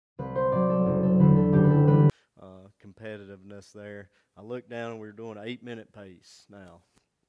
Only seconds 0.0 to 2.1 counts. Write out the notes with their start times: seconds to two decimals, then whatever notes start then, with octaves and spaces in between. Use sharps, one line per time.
0.19 C2 B4
0.35 C5
0.52 C3 F#3 D5
0.70 A4
0.86 F#1
1.03 A4
1.19 E2 D3 B4
1.36 A4
1.52 F#1 G4
1.64 B4
1.70 A4
1.87 E3 G3 B4